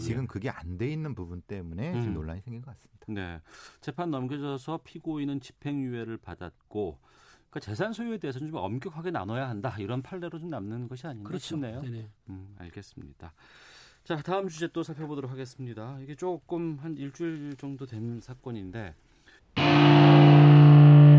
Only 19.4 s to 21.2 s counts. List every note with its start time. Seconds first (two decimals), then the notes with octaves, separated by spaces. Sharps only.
19.58 D3 F4